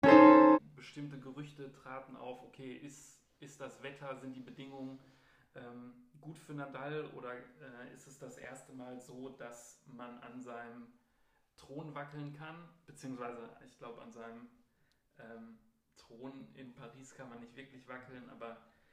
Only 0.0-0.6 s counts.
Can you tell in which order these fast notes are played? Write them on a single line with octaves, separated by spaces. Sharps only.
C#4 A4 C5 D#4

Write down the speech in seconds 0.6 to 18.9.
bestimmte Gerüchte traten auf, okay, ist, ist das Wetter, sind die Bedingungen ähm, gut für Nadal oder äh, ist es das erste Mal so, dass man an seinem Thron wackeln kann, beziehungsweise ich glaube an seinem ähm, Thron in Paris kann man nicht wirklich wackeln, aber